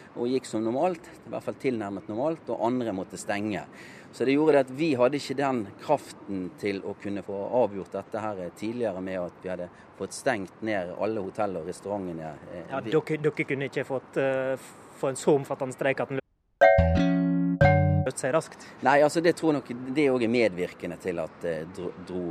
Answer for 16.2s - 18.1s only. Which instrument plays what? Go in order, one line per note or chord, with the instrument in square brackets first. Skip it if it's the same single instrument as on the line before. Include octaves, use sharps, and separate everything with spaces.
[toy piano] C#5 E5 F#5
[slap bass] E2
F3 C4 C#4
[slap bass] F#2 D3 [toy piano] C#5 F#5